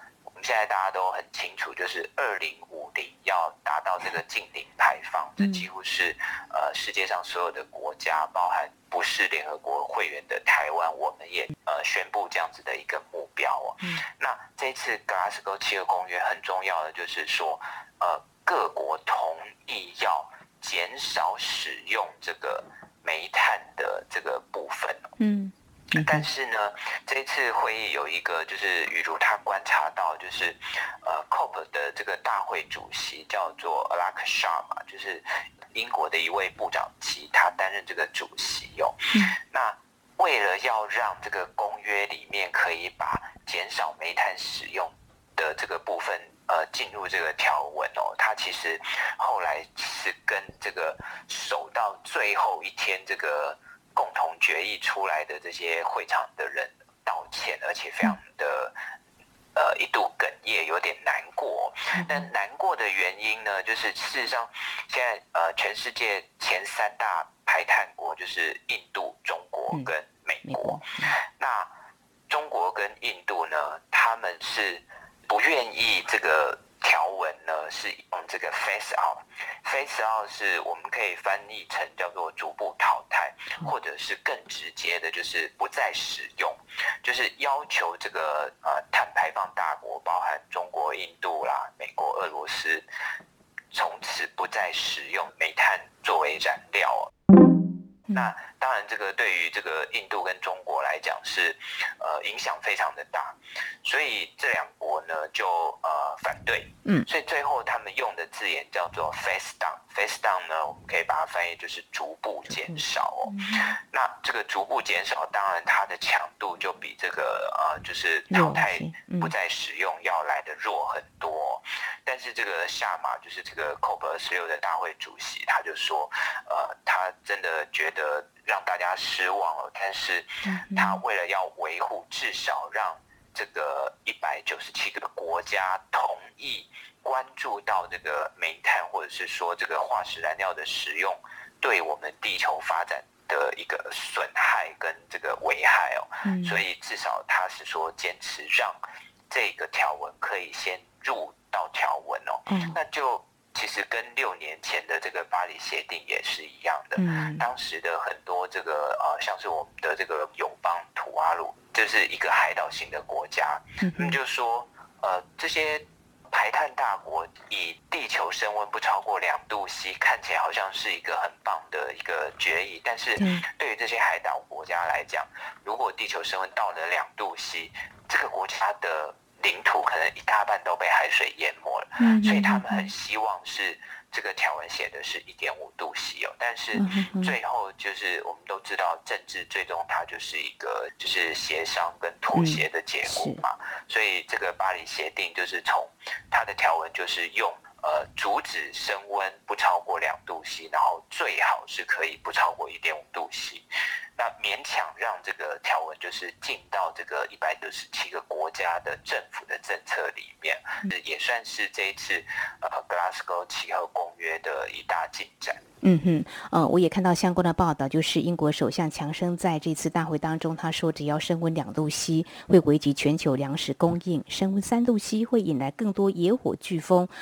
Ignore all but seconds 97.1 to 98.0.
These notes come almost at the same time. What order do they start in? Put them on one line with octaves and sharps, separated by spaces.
G3 F3 C4 D#4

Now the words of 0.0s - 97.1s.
我们现在大家都很清楚，就是二零五零要达到这个净零排放，这几乎是呃世界上所有的国家，包含不是联合国会员的台湾，我们也呃宣布这样子的一个目标哦。那这一次格拉斯哥气候公约很重要的就是说，呃，各国同意要减少使用这个煤炭的这个部分。嗯。但是呢，这一次会议有一个，就是雨如他观察到，就是 呃，COP 的这个大会主席叫做 Alok Sharma，就是 英国的一位部长级，他担任这个主席哟、哦。那为了要让这个公约里面可以把减少煤炭使用的这个部分呃进入这个条文哦，他其实后来是跟这个守到最后一天这个。共同决议出来的这些会场的人道歉，而且非常的呃一度哽咽，有点难过。但难过的原因呢，就是事实上现在呃全世界前三大排碳国就是印度、中国跟美国。那中国跟印度呢，他们是不愿意这个。条文呢是用这个 phase out，phase out 是我们可以翻译成叫做逐步淘汰，或者是更直接的，就是不再使用，就是要求这个呃碳排放大国，包含中国、印度啦、美国、俄罗斯，从此不再使用煤炭作为燃料。